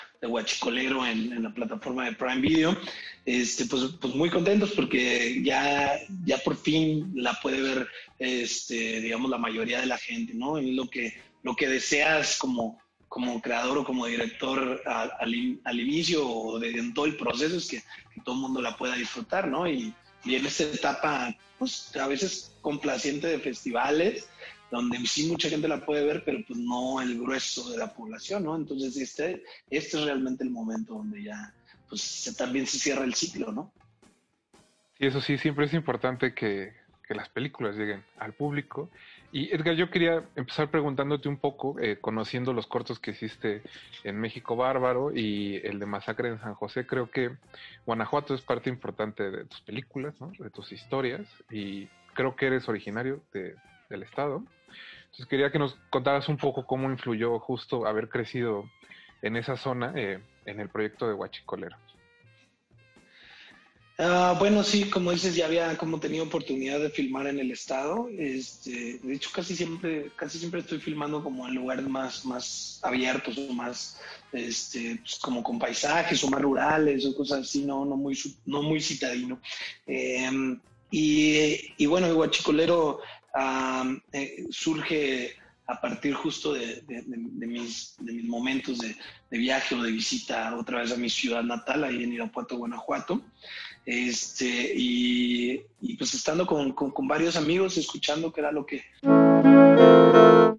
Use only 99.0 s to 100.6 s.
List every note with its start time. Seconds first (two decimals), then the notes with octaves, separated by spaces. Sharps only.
99.04 E3 A3 C#4
99.40 E3 A3 C#4
99.75 E3 A3 C4 F4 A#4
100.10 E3 A3 C4 F4 A#4